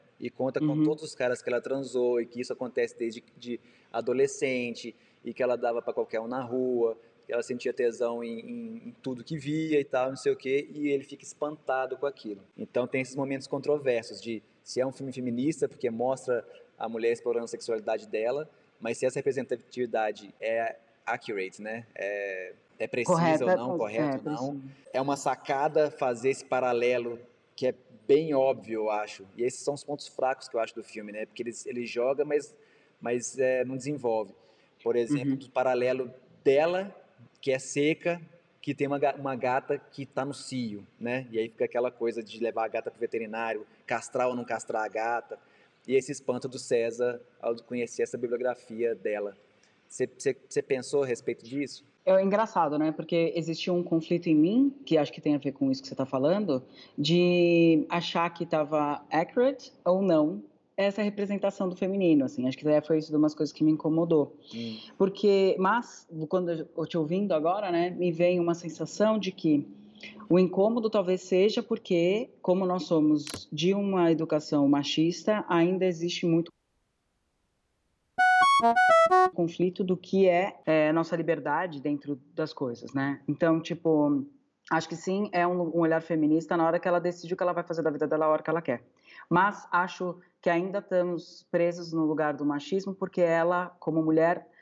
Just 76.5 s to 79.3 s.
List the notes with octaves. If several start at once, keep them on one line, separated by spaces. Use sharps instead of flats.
F#5
C#6
A#3
F#5
E5
F#4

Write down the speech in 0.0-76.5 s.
E conta uhum. com todos os caras que ela transou e que isso acontece desde de adolescente e que ela dava para qualquer um na rua ela sentia tesão em, em, em, tudo que via e tal, não sei o quê, e ele fica espantado com aquilo. Então tem esses momentos controversos de se é um filme feminista, porque mostra a mulher explorando a sexualidade dela, mas se essa representatividade é accurate, né? É, é precisa correto, ou não, correto ou não. É uma sacada fazer esse paralelo que é bem óbvio, eu acho. E esses são os pontos fracos que eu acho do filme, né? Porque ele, ele joga, mas, mas é, não desenvolve. Por exemplo, uhum. do paralelo dela que é seca, que tem uma, uma gata que está no cio, né? E aí fica aquela coisa de levar a gata para o veterinário, castrar ou não castrar a gata. E esse espanto do César ao conhecer essa bibliografia dela. Você pensou a respeito disso? É engraçado, né? Porque existiu um conflito em mim, que acho que tem a ver com isso que você está falando, de achar que estava accurate ou não essa representação do feminino, assim, acho que foi isso de umas coisas que me incomodou, hum. porque, mas, quando eu te ouvindo agora, né, me vem uma sensação de que o incômodo talvez seja porque, como nós somos de uma educação machista, ainda existe muito